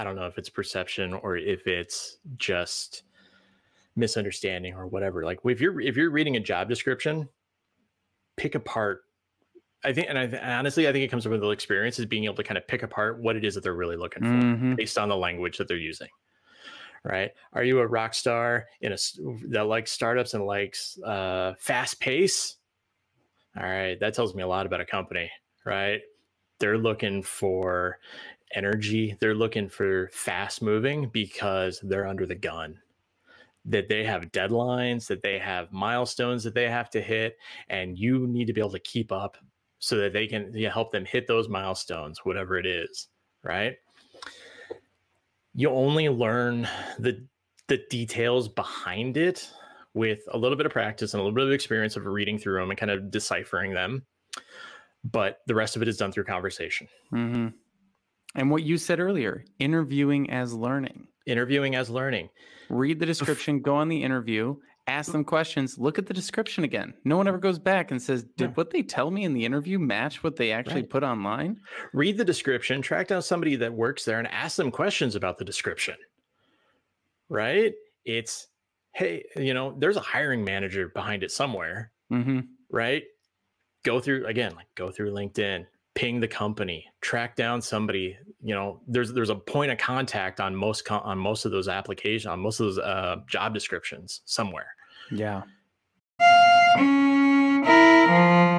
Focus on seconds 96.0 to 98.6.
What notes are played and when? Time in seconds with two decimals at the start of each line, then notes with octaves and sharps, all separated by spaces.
96.21 F5
96.78 C#4
97.65 E4 A#4
98.09 F3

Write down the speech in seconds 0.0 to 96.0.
don't know if it's perception or if it's just misunderstanding or whatever. Like if you're if you're reading a job description, pick apart. I think, and I th- honestly, I think it comes with the experience is being able to kind of pick apart what it is that they're really looking for mm-hmm. based on the language that they're using. Right? Are you a rock star in a that likes startups and likes uh, fast pace? All right, that tells me a lot about a company, right? They're looking for energy. They're looking for fast moving because they're under the gun. That they have deadlines, that they have milestones that they have to hit, and you need to be able to keep up so that they can you know, help them hit those milestones, whatever it is, right? You only learn the the details behind it with a little bit of practice and a little bit of experience of reading through them and kind of deciphering them. But the rest of it is done through conversation. Mm-hmm. And what you said earlier, interviewing as learning. Interviewing as learning. Read the description, go on the interview, ask them questions, look at the description again. No one ever goes back and says, Did what they tell me in the interview match what they actually Right. put online? Read the description, track down somebody that works there and ask them questions about the description. Right? It's, hey, you know, there's a hiring manager behind it somewhere. Mm-hmm. right? Go through again, like go through LinkedIn, ping the company, track down somebody. You know, there's there's a point of contact on most co- on most of those applications, on most of those uh, job descriptions somewhere. Yeah.